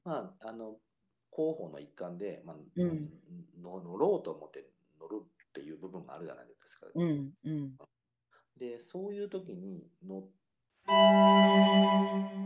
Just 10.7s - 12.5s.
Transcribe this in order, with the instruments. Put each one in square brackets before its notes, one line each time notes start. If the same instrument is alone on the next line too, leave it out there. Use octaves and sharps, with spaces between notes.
[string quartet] G3 [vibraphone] G4 E5 G#5 [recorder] B5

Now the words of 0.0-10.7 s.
まああの広報の一環で、まあうんの乗ろうと思って乗るっていう部分があるじゃないですか。うんうん。でそういう時に乗っ